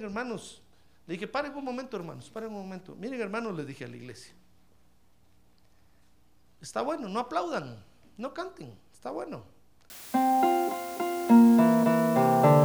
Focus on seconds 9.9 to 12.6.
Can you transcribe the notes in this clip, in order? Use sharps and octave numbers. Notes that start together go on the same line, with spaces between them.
C4
F4
F4
F4
A#3
E3
E3
C3
D3